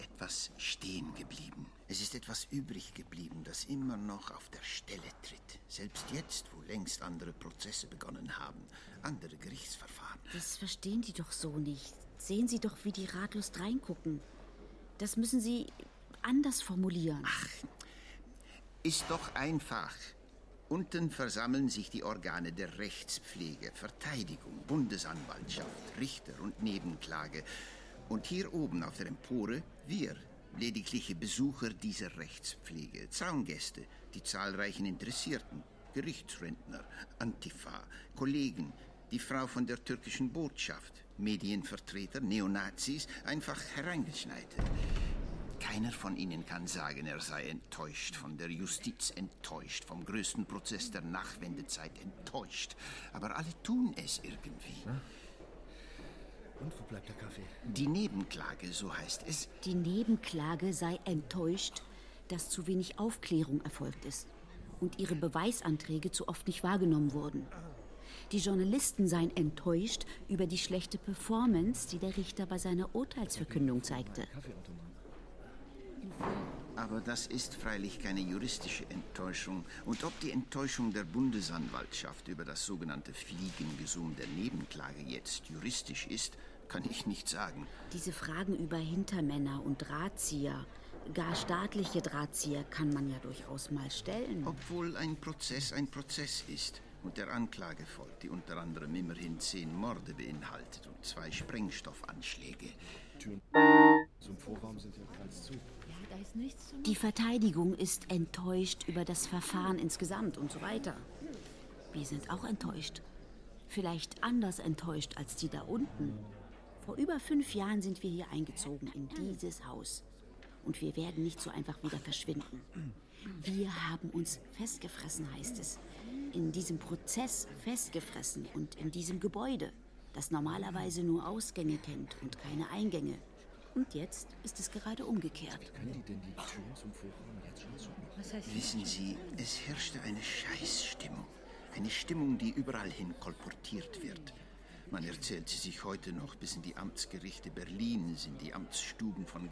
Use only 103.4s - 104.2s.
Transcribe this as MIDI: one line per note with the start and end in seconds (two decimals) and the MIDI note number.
103.54 103.95 51
103.54 103.95 62
103.54 103.95 63
103.54 103.95 81
103.54 103.95 82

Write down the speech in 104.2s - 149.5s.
zum Vorraum sind ja bereits zu. Ja, da ist nichts zu Die Verteidigung ist enttäuscht über das Verfahren insgesamt und so weiter. Wir sind auch enttäuscht. Vielleicht anders enttäuscht als die da unten. Vor über fünf Jahren sind wir hier eingezogen in dieses Haus. Und wir werden nicht so einfach wieder verschwinden. Wir haben uns festgefressen, heißt es. In diesem Prozess festgefressen und in diesem Gebäude, das normalerweise nur Ausgänge kennt und keine Eingänge. Und jetzt ist es gerade umgekehrt. Können die denn die Türen zum Vorraum jetzt schon heißt Wissen Sie, es herrschte eine Scheißstimmung. Eine Stimmung, die überall hin kolportiert wird. Man erzählt sie sich heute noch bis in die Amtsgerichte Berlins, in die Amtsstuben von